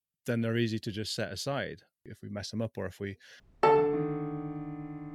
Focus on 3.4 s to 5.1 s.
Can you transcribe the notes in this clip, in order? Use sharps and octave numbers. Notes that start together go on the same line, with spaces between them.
D3 A4
D3
D#3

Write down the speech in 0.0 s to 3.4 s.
then they're easy to just set aside if we mess them up or if we